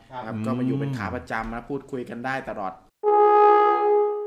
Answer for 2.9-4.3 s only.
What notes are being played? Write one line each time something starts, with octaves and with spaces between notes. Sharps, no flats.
G#4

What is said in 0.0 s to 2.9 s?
นะครับก็มาอยู่เป็นขาประจำนะพูดคุยกันได้ตลอด